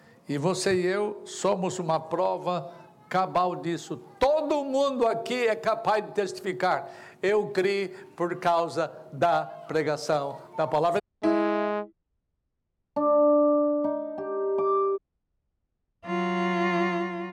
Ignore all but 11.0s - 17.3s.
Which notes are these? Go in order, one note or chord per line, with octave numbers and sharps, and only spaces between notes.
G#3 E4
D4
D#4
G4
D6
F#3 F4